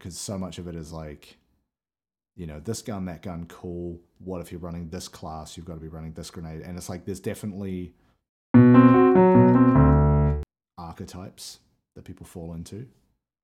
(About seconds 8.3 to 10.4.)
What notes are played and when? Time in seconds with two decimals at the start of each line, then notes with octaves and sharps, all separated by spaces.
8.54 B2
8.74 C4
8.94 F#4
9.15 F#3
9.35 B2
9.55 C4
9.75 D2